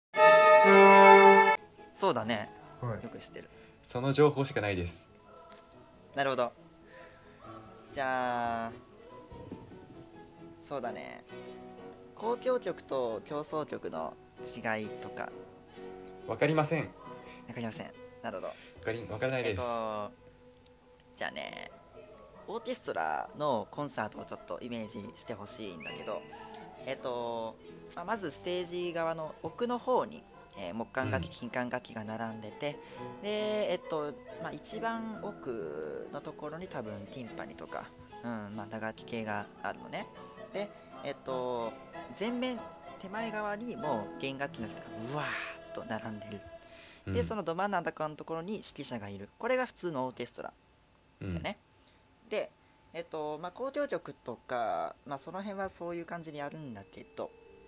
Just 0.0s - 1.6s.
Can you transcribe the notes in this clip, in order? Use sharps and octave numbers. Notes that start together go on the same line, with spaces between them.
A4 D#5
G3 A4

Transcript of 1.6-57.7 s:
そうだね。はい。よく知ってる。その情報しかないです。なるほど。じゃあそうだね。交響曲と協奏曲の違いとか。わかりません。わ分かりません。なるほど。かりわからないえっです、とじゃあねオーケストラのコンサートをちょっとイメージしてほしいんだけどえっと、まあまずステージ側の奥の方に、えー木管楽器金管楽器が並んでて、でえっと、まあ、一番奥のところに多分ティンパニとか、うんまあ、打楽器系があるのね。でえっと前面手前側にもう弦楽器の人がうわーっと並んでる。で、うん。そのど真ん中のところに指揮者がいる。これが普通のオーケストラうん。だよね、でえっとまあ交響曲とか、まあ、その辺はそういう感じでやるんだけど